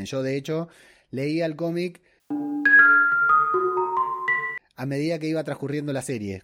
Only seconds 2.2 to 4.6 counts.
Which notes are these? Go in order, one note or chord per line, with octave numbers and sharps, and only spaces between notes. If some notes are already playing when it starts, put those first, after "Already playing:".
D4
G#6
F6
F6
D#6
F#4
A#5
C6
B6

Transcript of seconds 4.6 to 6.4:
a medida que iba transcurriendo la serie.